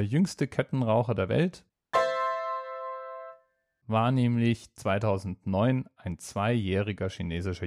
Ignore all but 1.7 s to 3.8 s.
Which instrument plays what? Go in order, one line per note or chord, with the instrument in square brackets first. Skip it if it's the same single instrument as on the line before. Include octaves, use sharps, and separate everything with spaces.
[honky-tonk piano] C5 E5 C6 A6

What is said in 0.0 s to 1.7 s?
jüngste Kettenraucher der Welt